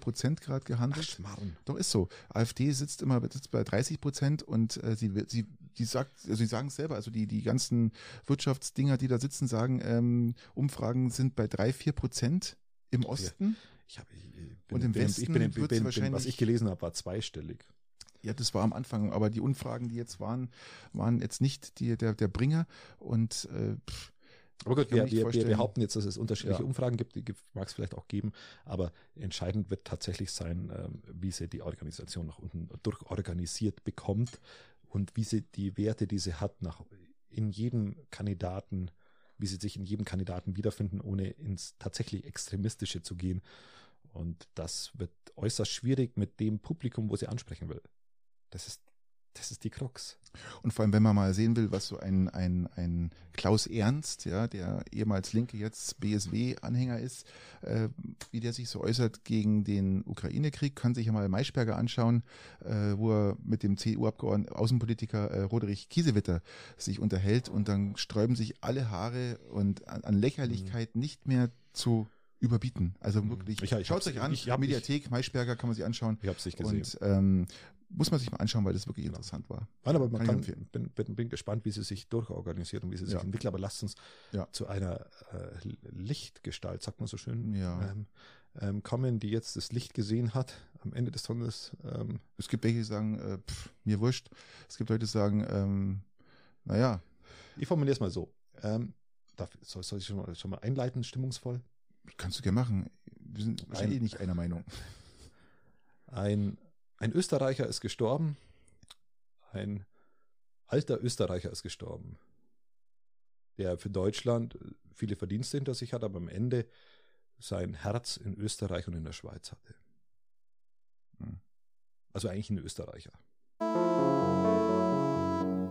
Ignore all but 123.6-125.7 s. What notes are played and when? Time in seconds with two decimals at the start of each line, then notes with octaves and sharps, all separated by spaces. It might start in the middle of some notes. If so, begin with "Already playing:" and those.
Already playing: A3 E4
123.75 F3
123.98 C#3
124.22 F#2
124.45 A3
124.69 F#3
124.92 C#3
125.16 F#2
125.40 F#2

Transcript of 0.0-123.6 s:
Prozent gerade Ach, gehandelt. Schmarrn. Doch ist so. AfD sitzt immer sitzt bei 30 Prozent und äh, sie sie die sagt also sie sagen es selber also die die ganzen Wirtschaftsdinger die da sitzen sagen ähm, Umfragen sind bei drei vier Prozent im Osten. Ich habe, ich bin, Und im bin, ich Westen ich bin, wird's bin, wahrscheinlich- was ich gelesen habe, war zweistellig. Ja, das war am Anfang, aber die Umfragen, die jetzt waren, waren jetzt nicht die der der Bringer und äh, pff, Aber gut, wir, wir, behaupten jetzt, dass es unterschiedliche Ja. Umfragen gibt, die mag es vielleicht auch geben, aber entscheidend wird tatsächlich sein, ähm, wie sie die Organisation nach unten durchorganisiert bekommt und wie sie die Werte, die sie hat, nach in jedem Kandidaten, wie sie sich in jedem Kandidaten wiederfinden, ohne ins tatsächlich Extremistische zu gehen. Und das wird äußerst schwierig mit dem Publikum, wo sie ansprechen will. Das ist, das ist die Krux. Und vor allem, wenn man mal sehen will, was so ein, ein, ein Klaus Ernst, ja, der ehemals Linke jetzt BSW-Anhänger ist, äh, wie der sich so äußert gegen den Ukraine-Krieg, kann sich ja mal Maischberger anschauen, äh, wo er mit dem CDU-Abgeordneten, Außenpolitiker äh, Roderich Kiesewetter sich unterhält und dann sträuben sich alle Haare und an, an Lächerlichkeit nicht mehr zu überbieten. Also wirklich, Ich- ich schaut hab's- euch an, ich hab- Mediathek, Maischberger kann man sich anschauen. Ich habe es nicht gesehen. Und ähm, muss man sich mal anschauen, weil das wirklich Genau. interessant war. Nein, aber man Kann kann, bin, bin, bin gespannt, wie sie sich durchorganisiert und wie sie sich Ja. entwickelt. Aber lasst uns Ja. zu einer äh, Lichtgestalt, sagt man so schön, Ja. ähm, ähm, kommen, die jetzt das Licht gesehen hat am Ende des Tunnels. Ähm, Es gibt welche, die sagen, äh, pff, mir wurscht. Es gibt Leute, die sagen, ähm, naja, ich formuliere es mal so. Ähm, darf, soll, soll ich schon mal, schon mal einleiten, stimmungsvoll? kannst du gerne machen. Wir sind wahrscheinlich Ein- nicht einer Meinung. Ein, ein Österreicher ist gestorben. Ein alter Österreicher ist gestorben. Der für Deutschland äh, viele Verdienste hinter sich hat, aber am Ende sein Herz in Österreich und in der Schweiz hatte. Hm. Also eigentlich ein Österreicher.